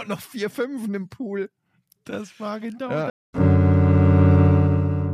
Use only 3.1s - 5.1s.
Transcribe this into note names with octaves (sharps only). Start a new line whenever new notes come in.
F#2 D3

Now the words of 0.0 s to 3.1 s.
noch vier Fünfen im Pool. Das war genau Ja.